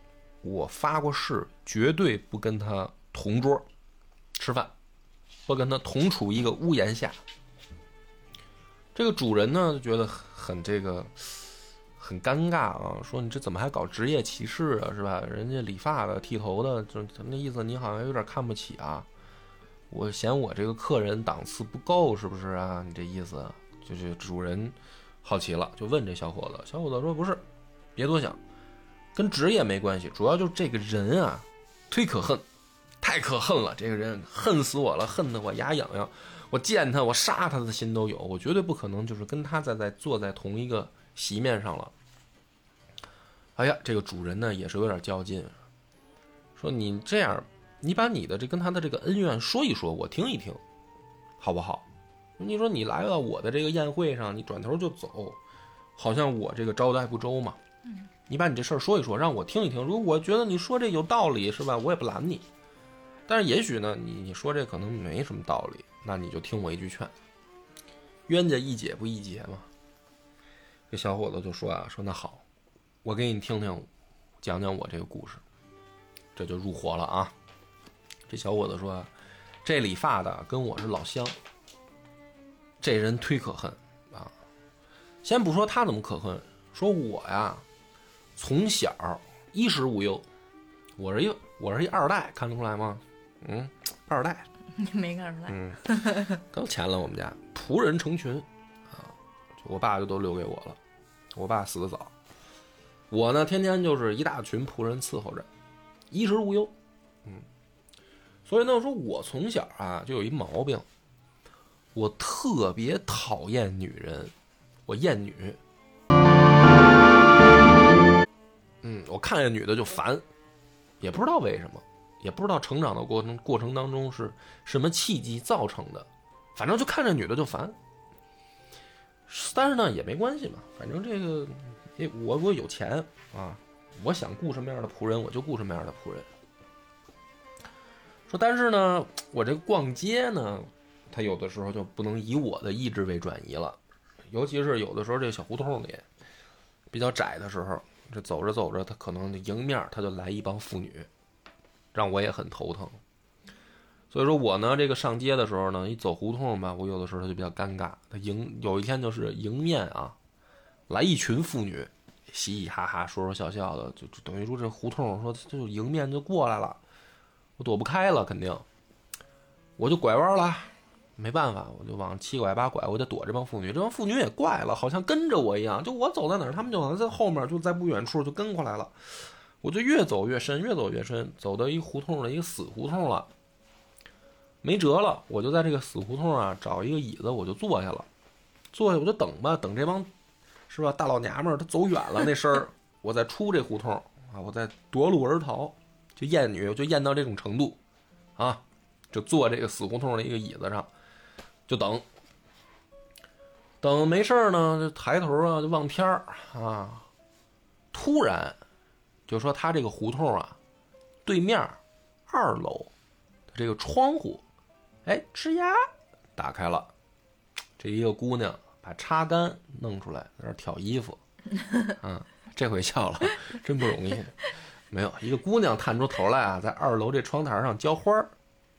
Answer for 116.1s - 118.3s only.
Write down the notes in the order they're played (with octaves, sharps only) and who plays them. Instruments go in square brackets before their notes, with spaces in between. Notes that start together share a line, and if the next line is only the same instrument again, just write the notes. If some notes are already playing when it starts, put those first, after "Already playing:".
Already playing: [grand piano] F2 F3 [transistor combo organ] D3
[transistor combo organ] A3
[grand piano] E2 E3 [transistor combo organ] F4
[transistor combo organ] D4
[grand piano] D2 D3 [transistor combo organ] A4
[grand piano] E2 E3
[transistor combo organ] A4
[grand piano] F2 F3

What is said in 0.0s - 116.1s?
我发过誓，绝对不跟他同桌吃饭，不跟他同处一个屋檐下。这个主人呢，觉得很这个很尴尬啊，说你这怎么还搞职业歧视啊？是吧？人家理发的、剃头的，就那意思，你好像有点看不起啊。我嫌我这个客人档次不够，是不是啊？你这意思就是主人好奇了，就问这小伙子。小伙子说：“不是，别多想，跟职业没关系，主要就是这个人啊，忒可恨，太可恨了，这个人恨死我了，恨得我牙痒痒。我见他，我杀他的心都有。我绝对不可能就是跟他在在坐在同一个席面上了。哎呀，这个主人呢也是有点较劲，说你这样，你把你的这跟他的这个恩怨说一说，我听一听，好不好？你说你来到我的这个宴会上，你转头就走，好像我这个招待不周嘛。你把你这事儿说一说，让我听一听。如果我觉得你说这有道理，是吧？我也不拦你。但是也许呢，你你说这可能没什么道理，那你就听我一句劝，冤家宜解不宜结嘛。这小伙子就说啊，说那好，我给你听听，讲讲我这个故事，这就入伙了啊。这小伙子说，这理发的跟我是老乡，这人忒可恨啊。先不说他怎么可恨，说我呀，从小衣食无忧，我是一我是一二代，看得出来吗？嗯，二代，没看出来。嗯，可有钱了，我们家仆人成群啊，我爸就都留给我了。我爸死的早，我呢天天就是一大群仆人伺候着，衣食无忧。嗯，所以呢，说我从小啊就有一毛病，我特别讨厌女人，我厌女。